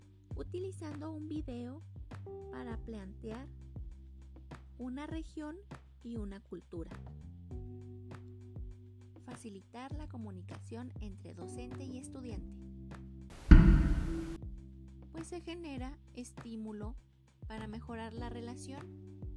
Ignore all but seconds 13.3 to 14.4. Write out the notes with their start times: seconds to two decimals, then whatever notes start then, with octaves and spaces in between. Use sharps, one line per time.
13.51 E4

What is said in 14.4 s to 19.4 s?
pues se genera estímulo para mejorar la relación